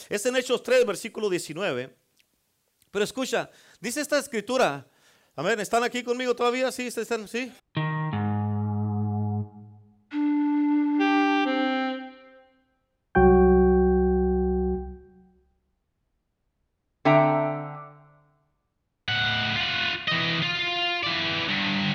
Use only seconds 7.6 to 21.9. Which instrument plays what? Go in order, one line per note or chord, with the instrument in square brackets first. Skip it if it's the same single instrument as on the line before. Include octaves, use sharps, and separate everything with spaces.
[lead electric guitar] D#3
G#2
[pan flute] D4
[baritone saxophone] G4
C4
[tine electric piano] C2 F#3 F#4 G5 G6
[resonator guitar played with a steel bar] D3 C4 E5 G5 A5 A#5
[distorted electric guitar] A2 F#5
F4 F#5
E3 D#5
F4
E3 D5
G2 D3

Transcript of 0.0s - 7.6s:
Es en Hechos 3, versículo 19. Pero escucha, dice esta escritura, amén, ¿están aquí conmigo todavía? ¿Sí? ¿Sí?